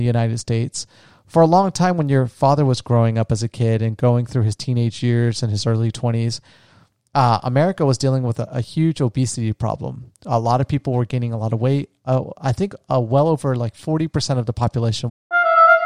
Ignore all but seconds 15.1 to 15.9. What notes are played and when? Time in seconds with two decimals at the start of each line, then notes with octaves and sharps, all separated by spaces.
15.32 F5
15.44 E5
15.55 E5
15.68 F5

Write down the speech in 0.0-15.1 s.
United States for a long time when your father was growing up as a kid and going through his teenage years and his early 20s uh, america was dealing with a, a, huge obesity problem. A lot of people were gaining a lot of weight. Uh, i think uh, well over like 40% of the population